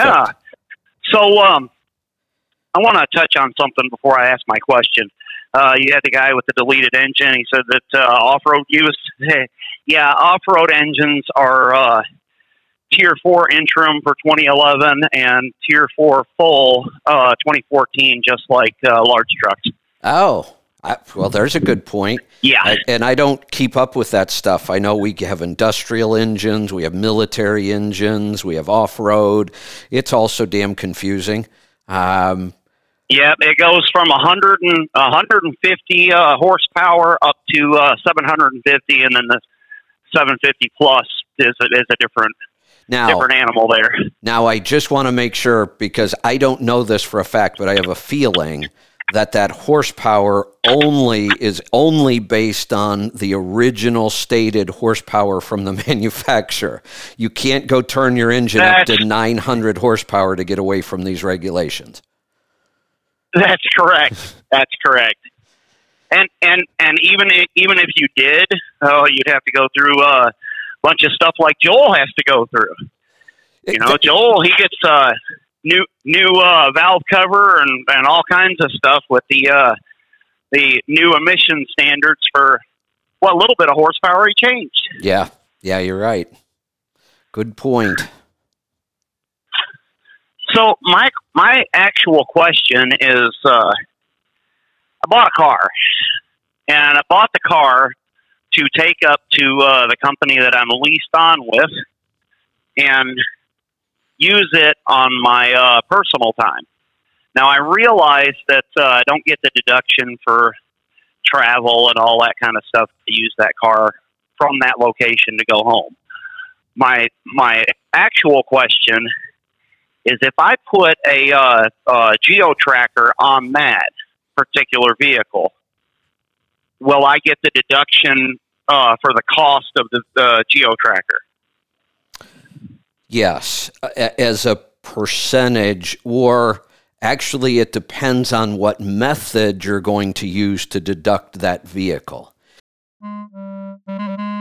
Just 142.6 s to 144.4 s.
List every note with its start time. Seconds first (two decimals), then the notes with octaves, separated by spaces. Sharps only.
143.03 G#3
143.31 G3
143.88 G3
143.99 G#3
144.08 G3
144.17 G#3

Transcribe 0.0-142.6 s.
Yeah. So, um, I want to touch on something before I ask my question. Uh, you had the guy with the deleted engine. He said that uh, off-road use. yeah, off-road engines are uh, Tier Four interim for 2011 and Tier Four full uh, 2014, just like uh, large trucks. Oh, I, well, there's a good point. Yeah. I, and I don't keep up with that stuff. I know we have industrial engines, we have military engines, we have off road. It's also damn confusing. Um, Yeah, it goes from 100 and 150 uh, horsepower up to uh, 750, and then the 750 plus is a, is a different now, different animal there. now, I just want to make sure because I don't know this for a fact, but I have a feeling that that horsepower only is only based on the original stated horsepower from the manufacturer. You can't go turn your engine up to 900 horsepower to get away from these regulations. That's correct. That's correct. And and and even i- even if you did, oh, you'd have to go through uh, bunch of stuff like Joel has to go through. You know, Joel he gets uh, new new uh, valve cover and and all kinds of stuff with the uh, the new emission standards for what little bit of horsepower he changed. Yeah, yeah, you're right. Good point. So my my actual question is, uh, I bought a car, and I bought the car to take up to uh, the company that I'm leased on with, and use it on my uh, personal time. Now I realize that uh, I don't get the deduction for travel and all that kind of stuff to use that car from that location to go home. My my actual question is if I put a uh, uh, geo tracker on that particular vehicle, will I get the deduction uh, for the cost of the uh, geo tracker? Yes, as a percentage, or actually, it depends on what method you're going to use to deduct that vehicle.